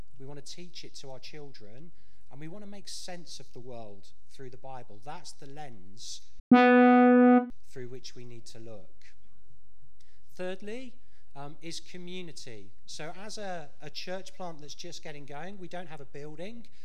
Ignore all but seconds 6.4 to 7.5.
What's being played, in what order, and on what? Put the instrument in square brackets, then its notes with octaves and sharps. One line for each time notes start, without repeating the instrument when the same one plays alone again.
[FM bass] B3